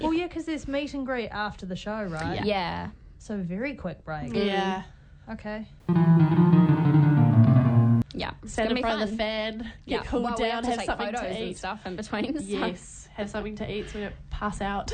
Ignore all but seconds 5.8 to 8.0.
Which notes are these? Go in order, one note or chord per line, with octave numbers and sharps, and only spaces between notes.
F3
E3
D#3
E3
F3
D#3
D3
D#3
D3
D#3
D3
A#2
A2
C3
B2
A#2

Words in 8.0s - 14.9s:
Yeah. It's Stand gonna in be front of fun. the fan, get Yeah. cooled well, we down, have to have take something photos to and stuff in between. so- Yes, have something to eat so we don't pass out.